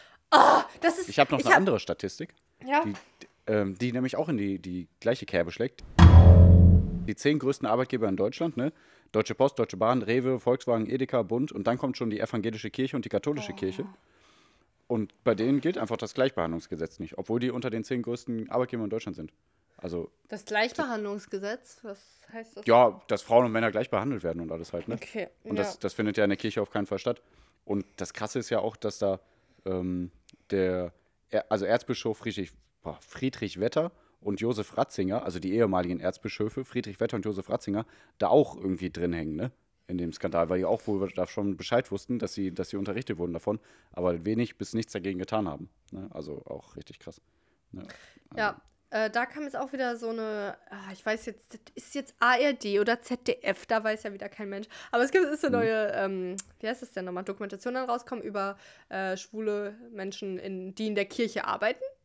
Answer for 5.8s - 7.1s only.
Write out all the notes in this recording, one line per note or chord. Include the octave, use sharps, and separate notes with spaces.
D#1 F2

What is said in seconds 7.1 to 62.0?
Die zehn größten Arbeitgeber in Deutschland, ne? Deutsche Post, Deutsche Bahn, Rewe, Volkswagen, Edeka, Bund und dann kommt schon die evangelische Kirche und die katholische Kirche. Und bei denen gilt einfach das Gleichbehandlungsgesetz nicht, obwohl die unter den zehn größten Arbeitgebern in Deutschland sind. Also, Das Gleichbehandlungsgesetz, was heißt das? ja, dass Frauen und Männer gleich behandelt werden und alles halt, ne? Okay. Und ja. das, das findet ja in der Kirche auf keinen Fall statt. Und das Krasse ist ja auch, dass da ähm, der, Er- also Erzbischof Friedrich, boah, Friedrich Wetter und Josef Ratzinger, also die ehemaligen Erzbischöfe, Friedrich Wetter und Josef Ratzinger, da auch irgendwie drin hängen, ne? In dem Skandal, weil die auch wohl da schon Bescheid wussten, dass sie, dass sie unterrichtet wurden davon, aber wenig bis nichts dagegen getan haben. Ne? Also auch richtig krass. Ne? Ja, äh, da kam jetzt auch wieder so eine, ah, ich weiß jetzt, das ist jetzt ARD oder ZDF, da weiß ja wieder kein Mensch. Aber es gibt ist eine neue, ähm, wie heißt das denn nochmal, Dokumentation dann rauskommen über äh, schwule Menschen, in, die in der Kirche arbeiten